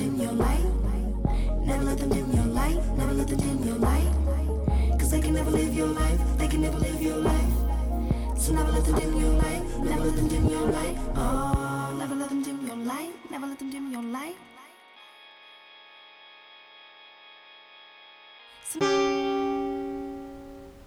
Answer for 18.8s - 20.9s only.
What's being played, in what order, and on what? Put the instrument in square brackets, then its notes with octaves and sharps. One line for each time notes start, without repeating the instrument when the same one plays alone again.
[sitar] C#4 G4